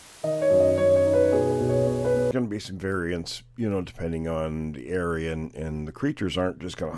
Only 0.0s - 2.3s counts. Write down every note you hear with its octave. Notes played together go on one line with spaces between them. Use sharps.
D#3 D#5
C#5
F#2
D#5
F#2 C#5
C#5
D#4
B4
B2 G#4
B4
B1
C#5
B2 C#5
B4
B3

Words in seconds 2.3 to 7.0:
going to be some variance, you know, depending on the area, and, and the creatures aren't just going to